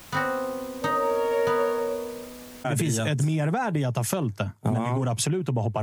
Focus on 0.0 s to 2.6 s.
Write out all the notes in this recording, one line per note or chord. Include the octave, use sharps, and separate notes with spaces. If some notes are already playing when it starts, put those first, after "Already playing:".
B3 C4 F#4
D#4 A#4 C#5
B3